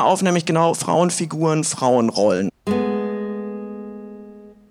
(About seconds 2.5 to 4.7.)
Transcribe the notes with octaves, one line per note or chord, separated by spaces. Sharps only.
G#3 A3 B3